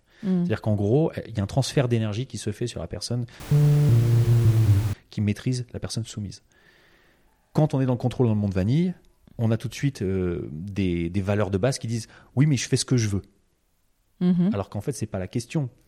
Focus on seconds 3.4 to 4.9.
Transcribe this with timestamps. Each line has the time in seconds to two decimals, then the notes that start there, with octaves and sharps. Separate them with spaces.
3.51 D3
3.89 A#2
4.27 A#2
4.45 A2
4.65 G2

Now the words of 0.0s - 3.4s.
Mm. C'est-à-dire qu'en gros, il y a un transfert d'énergie qui se fait sur la personne